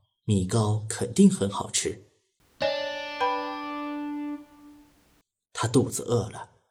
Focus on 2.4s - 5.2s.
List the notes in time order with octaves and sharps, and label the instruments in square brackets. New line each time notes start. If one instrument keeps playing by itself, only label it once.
[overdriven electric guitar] D4 [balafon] C#5 D#5 G#5
[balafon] B4 G5 B5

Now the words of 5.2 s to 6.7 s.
他肚子饿了，